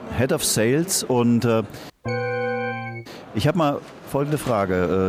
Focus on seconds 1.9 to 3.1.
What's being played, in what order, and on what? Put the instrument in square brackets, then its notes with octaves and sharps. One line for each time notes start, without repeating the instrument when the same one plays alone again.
[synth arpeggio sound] A#2 C#7 [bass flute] B4 [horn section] C5 G5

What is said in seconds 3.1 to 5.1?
ich habe mal folgende Frage.